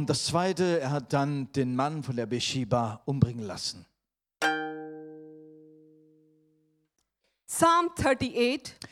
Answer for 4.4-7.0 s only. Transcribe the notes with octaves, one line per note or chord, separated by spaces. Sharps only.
D#3 G5